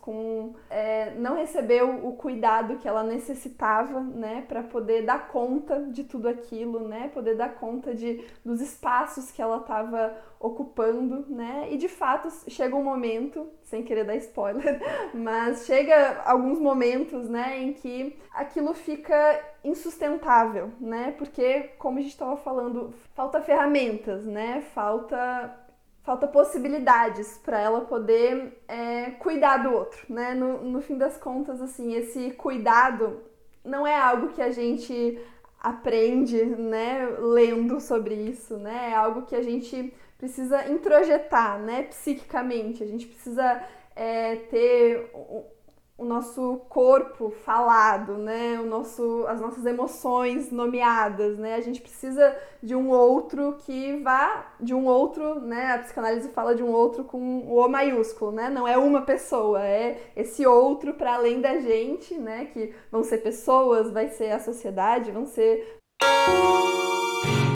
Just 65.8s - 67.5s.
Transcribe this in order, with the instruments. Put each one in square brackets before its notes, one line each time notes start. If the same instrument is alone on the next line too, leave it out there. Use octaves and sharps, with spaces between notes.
[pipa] C#4 [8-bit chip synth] A#4 D6 [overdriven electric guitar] A#5
[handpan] F4 F#4
[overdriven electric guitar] F#2 A#2 [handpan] C#3